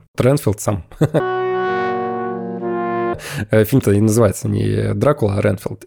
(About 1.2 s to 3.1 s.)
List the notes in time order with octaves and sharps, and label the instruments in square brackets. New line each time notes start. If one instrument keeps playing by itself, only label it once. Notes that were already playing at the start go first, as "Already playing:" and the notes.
Already playing: [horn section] B2 F#3 F#4
A#2 F#3
A#2 F#3 F4